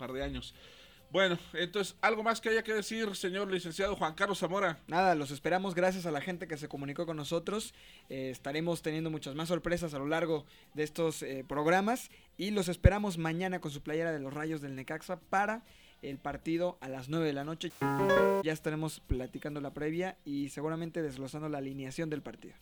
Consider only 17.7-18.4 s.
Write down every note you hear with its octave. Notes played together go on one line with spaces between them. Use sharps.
C#3
G3
C#5
G3 A#4